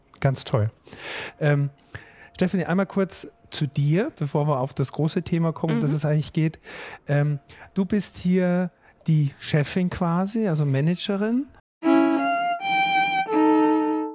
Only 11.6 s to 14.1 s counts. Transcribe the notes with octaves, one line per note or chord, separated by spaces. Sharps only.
C#4 E4
F5
G5
D#4 A4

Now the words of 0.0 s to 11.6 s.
Ganz toll. Ähm, Stefanie, einmal kurz zu dir, bevor wir auf das große Thema kommen, um das es eigentlich geht. Ähm, du bist hier die Chefin quasi, also Managerin.